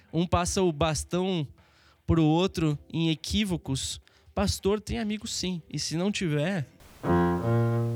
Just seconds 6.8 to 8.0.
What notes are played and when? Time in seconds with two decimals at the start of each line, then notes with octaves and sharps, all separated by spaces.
7.03 F2
7.41 A#2